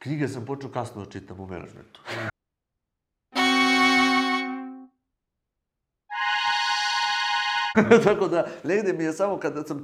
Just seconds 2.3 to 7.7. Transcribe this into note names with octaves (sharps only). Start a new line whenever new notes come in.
C4 F#4 C#6
G#5 A#5 C6 F#6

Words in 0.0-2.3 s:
Knjige sam počeo kasno da čitam u menadžmentu.